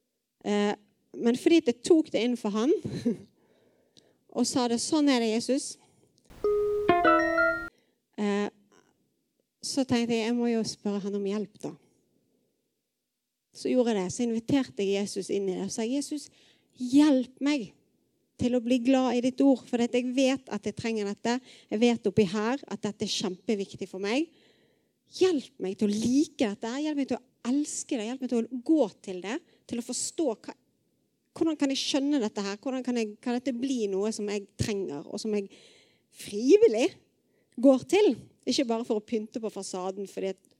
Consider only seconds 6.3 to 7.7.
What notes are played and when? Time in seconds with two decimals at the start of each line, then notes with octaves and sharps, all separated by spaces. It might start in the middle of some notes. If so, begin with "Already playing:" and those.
6.44 G#4
6.89 F4 F5
7.05 E4 B4 D#5 E6
7.19 E5 A#6
7.38 F6